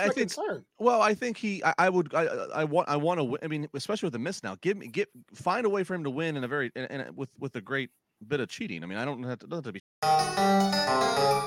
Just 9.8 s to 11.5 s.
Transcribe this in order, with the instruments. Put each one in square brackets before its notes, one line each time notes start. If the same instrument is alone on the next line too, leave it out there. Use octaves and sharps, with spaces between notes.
[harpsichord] D#3
F#4
G3
F#5
D4
C3
A#3
C#3
D6